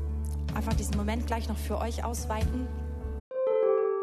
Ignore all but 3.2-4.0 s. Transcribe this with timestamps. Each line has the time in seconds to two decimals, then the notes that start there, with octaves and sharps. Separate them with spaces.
3.31 C5
3.47 A4
3.63 G4
3.78 G4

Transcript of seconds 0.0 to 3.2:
einfach diesen Moment gleich noch für euch ausweiten